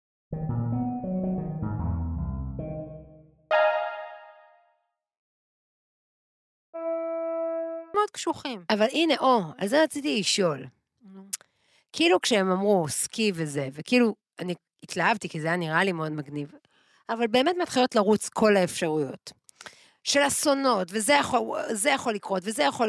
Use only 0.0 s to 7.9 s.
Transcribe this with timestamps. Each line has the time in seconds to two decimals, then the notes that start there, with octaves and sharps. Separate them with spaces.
0.32 D#3
0.49 A#2
0.72 B3
1.04 F#3
1.23 F#3
1.38 D#3
1.62 G#2
1.79 E2
2.18 C2
2.59 D#3
3.51 D#5 F5 G#5 A#5
6.75 E4